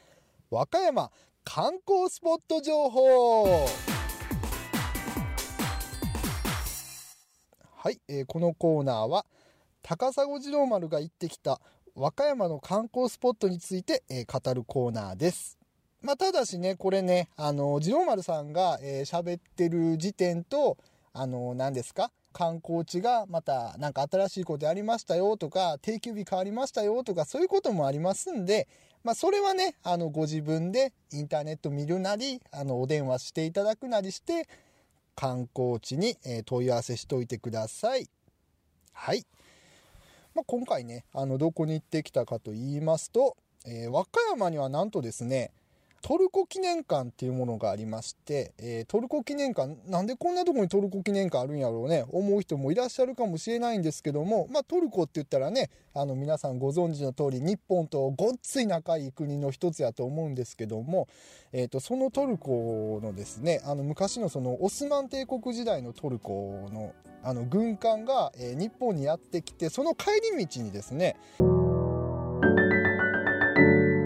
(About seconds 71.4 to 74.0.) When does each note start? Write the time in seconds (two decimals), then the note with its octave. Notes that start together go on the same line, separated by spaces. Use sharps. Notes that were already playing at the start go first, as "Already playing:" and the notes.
Already playing: E2 B2 F#3
72.42 G2 F#3 A3 G6
72.57 A6
72.71 B6
72.85 A6
72.99 F#6
73.14 G6
73.27 A6
73.41 A6
73.56 G2 D3 F#3 A3 B6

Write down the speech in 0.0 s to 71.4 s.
和歌山観光スポット情報はい、えー、このコーナーは、高砂次郎丸が行ってきた和歌山の観光スポットについて、えー、語るコーナーです。まあ、ただしね、これね、あの、次郎丸さんが、えー、喋ってる時点と、あの、何ですか？観光地がまたなんか新しいことありましたよとか、定休日変わりましたよとか、そういうこともありますんで、まあそれはね、あのご自分でインターネット見るなり、あのお電話していただくなりして、観光地にえ問い合わせしといてください。はい。まあ、今回ね、あの、どこに行ってきたかと言いますと、えー、和歌山にはなんとですね、トルコ記念館っていうものがありまして、えー、トルコ記念館、なんでこんなとこにトルコ記念館あるんやろうね、思う人もいらっしゃるかもしれないんですけども、まあトルコって言ったらね、あの皆さんご存知の通り、日本とごっつい仲いい国の一つやと思うんですけども、えっ、ー、と、そのトルコのですね、あの昔のそのオスマン帝国時代のトルコのあの軍艦が、えー、日本にやってきて、その帰り道にですね、